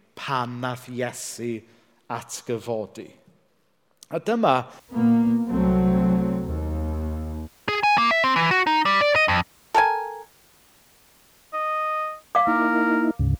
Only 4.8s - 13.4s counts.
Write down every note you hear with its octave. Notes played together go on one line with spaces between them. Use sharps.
A#2 A#3 B3
C2 F#3 A3 C4
D#2
G#4
G#5
A#3
E5
C4
E3
F#4
D#4
G3
D5
D#5
F2
A4 A#4 G5 G#5
D#5
F5 D6
A#3 D#4 E4 A#4
D2 G#2 C#3